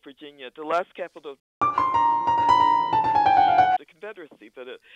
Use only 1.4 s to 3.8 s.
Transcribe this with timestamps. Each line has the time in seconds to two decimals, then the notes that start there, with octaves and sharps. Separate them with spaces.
1.61 D6
1.78 C6
1.94 A#5
2.27 A#5
2.38 A#5
2.49 B5
2.60 A#5
2.93 A5
3.04 A5
3.15 G#5
3.26 G5
3.37 F#5
3.48 F5
3.58 F#5